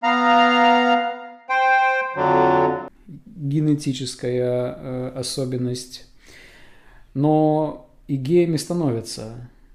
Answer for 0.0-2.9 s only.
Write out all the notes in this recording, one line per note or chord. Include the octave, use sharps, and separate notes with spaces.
B3 F5 A#5
C5 G5
F2 D3 F#3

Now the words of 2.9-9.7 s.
генетическая э, особенность, но и геями становятся.